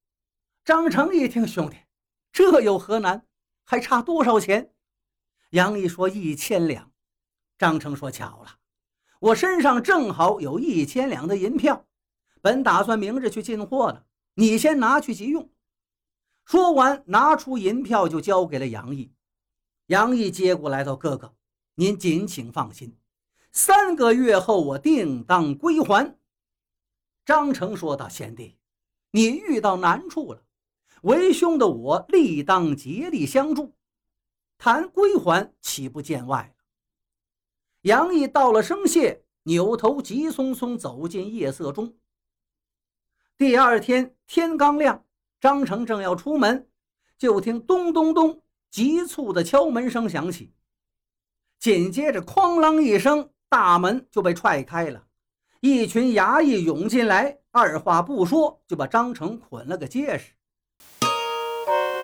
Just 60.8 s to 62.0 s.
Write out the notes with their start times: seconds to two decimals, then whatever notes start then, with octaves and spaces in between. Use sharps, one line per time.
61.02 A#4 C#5 D#5 D#6
61.67 F#4 C5 D5 A#5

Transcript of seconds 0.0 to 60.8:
张成一听，兄弟，这有何难？还差多少钱？杨毅说一千两。张成说巧了，我身上正好有一千两的银票，本打算明日去进货呢，你先拿去急用。说完，拿出银票就交给了杨毅。杨毅接过来道：“哥哥，您尽请放心，三个月后我定当归还。”张成说道：“贤弟，你遇到难处了，为兄的我理当竭力相助，谈归还岂不见外？”杨毅道了声谢，扭头急匆匆走进夜色中。第二天天刚亮，张成正要出门，就听咚咚咚急促的敲门声响起，紧接着哐啷一声，大门就被踹开了。一群衙役涌进来，二话不说就把张成捆了个结实。